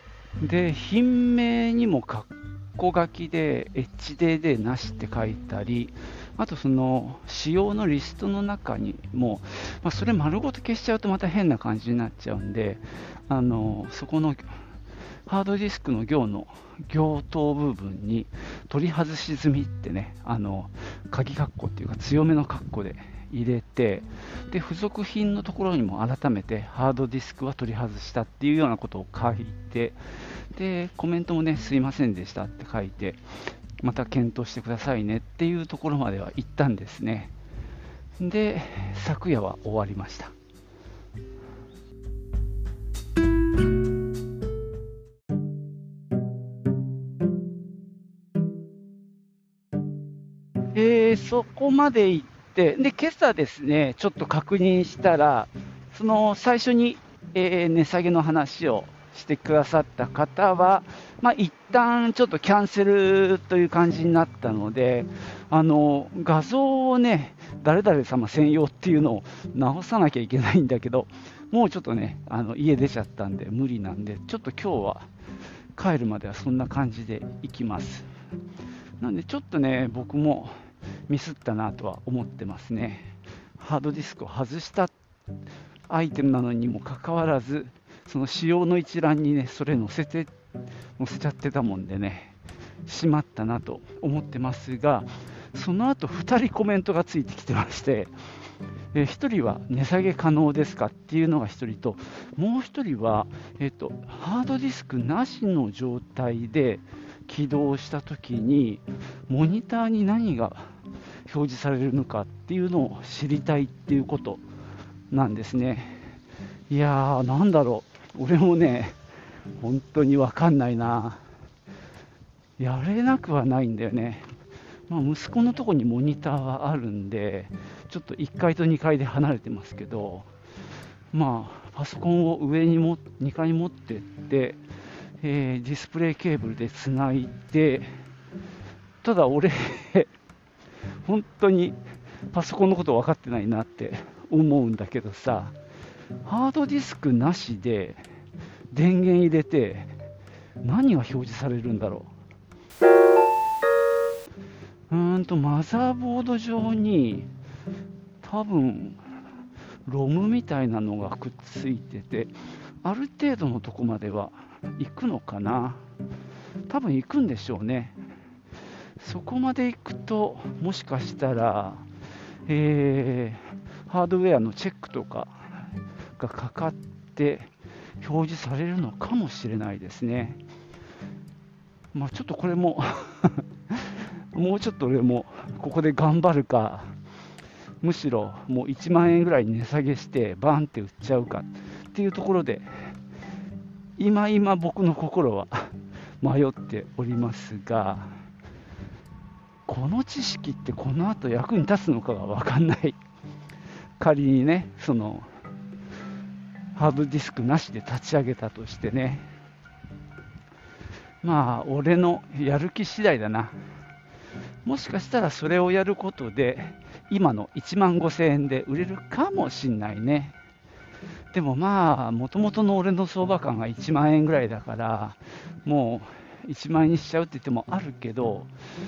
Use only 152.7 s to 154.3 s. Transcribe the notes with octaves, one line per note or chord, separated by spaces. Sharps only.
F4 F#4 A#4 C#5 D#5 G5
A5
A#4 C#5 D#6 A#6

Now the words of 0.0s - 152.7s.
で、品名にも括 弧書きで HDD なしって書いたり、あとその仕様のリストの中にも、まあ、それ丸ごと消しちゃうとまた変な感じになっちゃうんで、あのそこのハードディスクの行の行頭部分に取り外し済みってね、あの鍵括弧っていうか強めの括弧で入れて、で付属品のところにも改めてハードディスクは取り外したっていうようなことを書いて、でコメントもね、すいませんでしたって書いて、また検討してくださいねっていうところまでは行ったんですね。で、昨夜は終わりました。そこまで行って、で、今朝ですね、ちょっと確認したら、その最初に、えー値下げの話をしてくださった方は、まあ、一旦ちょっとキャンセルという感じになったので、あの、画像をね、誰々様専用っていうのを直さなきゃいけないんだけど、もうちょっとね、あの家出ちゃったんで無理なんで、ちょっと今日は帰るまではそんな感じで行きます。なんでちょっとね、僕もミスったなとは思ってますね。ハードディスクを外したアイテムなのにもかかわらず、その仕様の一覧にね、それ載せて、載せちゃってたもんでね、しまったなと思ってますが、その後2人コメントがついてきてまして、え、1人は値下げ可能ですかっていうのが1人と、もう1人は、えーと、ハードディスクなしの状態で起動したときに、モニターに何が表示されるのかっていうのを知りたいっていうことなんですね。いやー、なんだろう、俺もね、本当にわかんないな。やれなくはないんだよね。まあ、息子のとこにモニターはあるんで、ちょっと1階と2階で離れてますけど、まあ、パソコンを上にも2階に持ってって、えー、ディスプレイケーブルでつないで、ただ俺本当にパソコンのこと分かってないなって思うんだけどさ、ハードディスクなしで電源入れて何が表示されるんだろ